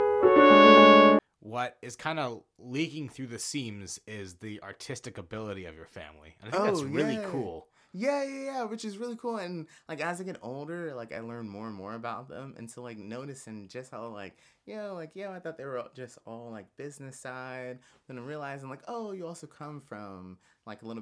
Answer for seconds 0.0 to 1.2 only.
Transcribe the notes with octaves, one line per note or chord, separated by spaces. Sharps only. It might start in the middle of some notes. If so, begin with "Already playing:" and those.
Already playing: G#4 B4
F#4 A4 C#5
D4 F#4
G#3
A3
G#3